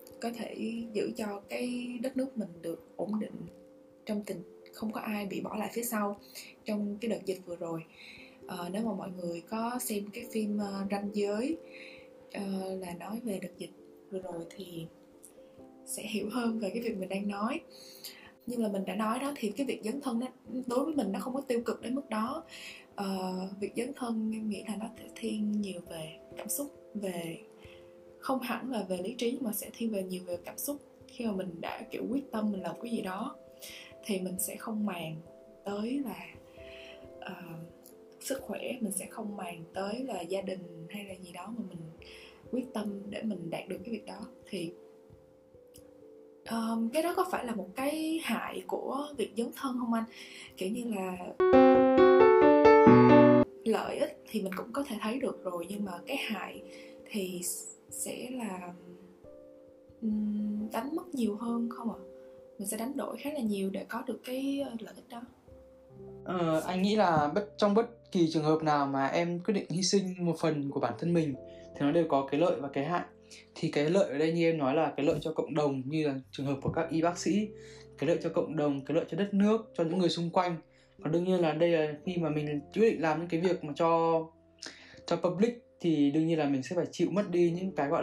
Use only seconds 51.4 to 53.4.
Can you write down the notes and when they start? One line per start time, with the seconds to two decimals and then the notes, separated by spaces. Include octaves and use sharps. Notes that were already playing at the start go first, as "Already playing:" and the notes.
Already playing: F#4
51.53 C4
51.75 C4
51.98 F#4
52.20 A4
52.41 D4
52.65 A4
52.87 B2
53.09 D4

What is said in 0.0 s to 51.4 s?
có thể giữ cho cái đất nước mình được ổn định trong tình không có ai bị bỏ lại phía sau trong cái đợt dịch vừa rồi. Uh, nếu mà mọi người có xem cái phim uh, ranh giới uh, là nói về đợt dịch vừa rồi thì sẽ hiểu hơn về cái việc mình đang nói. Nhưng là mình đã nói đó thì cái việc dấn thân đó, đối với mình nó không có tiêu cực đến mức đó uh, việc dấn thân em nghĩ là nó sẽ thiên nhiều về cảm xúc về không hẳn là về lý trí mà sẽ thiên về nhiều về cảm xúc. Khi mà mình đã kiểu quyết tâm mình làm cái gì đó thì mình sẽ không màng tới là uh, sức khỏe mình sẽ không màng tới là gia đình hay là gì đó mà mình quyết tâm để mình đạt được cái việc đó. Thì um, cái đó có phải là một cái hại của việc dấn thân không anh? Kiểu như là